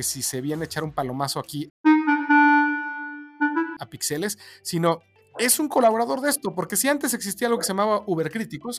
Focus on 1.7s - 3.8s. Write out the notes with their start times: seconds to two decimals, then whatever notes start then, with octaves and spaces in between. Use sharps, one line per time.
1.85 D#4
2.07 D4
2.30 D4
3.41 D4
3.56 E4